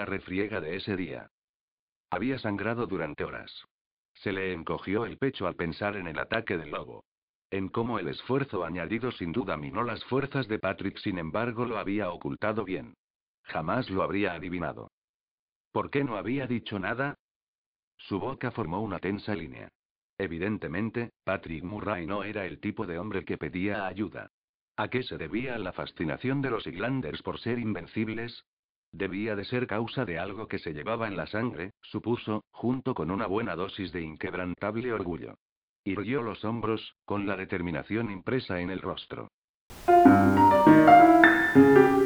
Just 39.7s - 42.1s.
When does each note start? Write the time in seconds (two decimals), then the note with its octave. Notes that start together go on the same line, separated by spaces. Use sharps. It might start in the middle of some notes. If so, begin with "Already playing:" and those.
39.88 F4
40.05 G2
40.37 A#5
40.51 D5
40.66 D#3
40.87 F5
40.99 E4
41.24 A6
41.55 C#3
41.76 G4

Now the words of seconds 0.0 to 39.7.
refriega de ese día. Había sangrado durante horas. Se le encogió el pecho al pensar en el ataque del lobo. En cómo el esfuerzo añadido sin duda minó las fuerzas de Patrick, sin embargo, lo había ocultado bien. Jamás lo habría adivinado. ¿Por qué no había dicho nada? Su boca formó una tensa línea. Evidentemente, Patrick Murray no era el tipo de hombre que pedía ayuda. ¿A qué se debía la fascinación de los Iglanders por ser invencibles? Debía de ser causa de algo que se llevaba en la sangre, supuso, junto con una buena dosis de inquebrantable orgullo. Irguió los hombros, con la determinación impresa en el rostro.